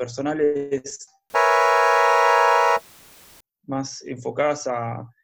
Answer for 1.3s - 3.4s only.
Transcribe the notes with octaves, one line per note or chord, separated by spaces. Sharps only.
A#4 B4 C#5 E5 G#5 A#5